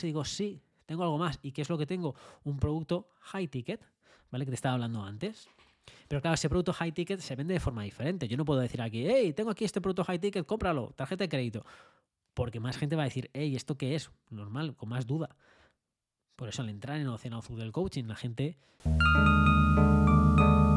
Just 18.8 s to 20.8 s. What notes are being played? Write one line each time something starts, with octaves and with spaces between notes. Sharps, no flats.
D#2
F6
D#6
D3 G#3 D4
D#6
D#2 D#6
D3 G#3 D4
D#2 D6
D3 G#3 D4 D#6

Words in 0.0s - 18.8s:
Y digo, sí, tengo algo más. ¿Y qué es lo que tengo? Un producto high ticket, ¿vale? Que te estaba hablando antes. Pero claro, ese producto high ticket se vende de forma diferente. Yo no puedo decir aquí, hey, tengo aquí este producto high ticket, cómpralo, tarjeta de crédito. Porque más gente va a decir, hey, ¿esto qué es? Normal, con más duda. Por eso al entrar en el Océano Azul del Coaching, la gente